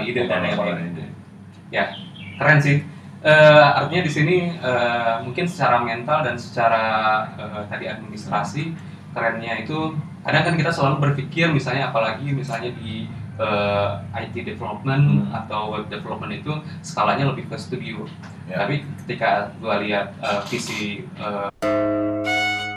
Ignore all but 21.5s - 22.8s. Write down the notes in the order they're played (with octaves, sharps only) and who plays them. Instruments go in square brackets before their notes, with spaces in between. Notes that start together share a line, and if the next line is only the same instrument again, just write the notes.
[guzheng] G#2 [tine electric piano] C5 E5
[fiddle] F#5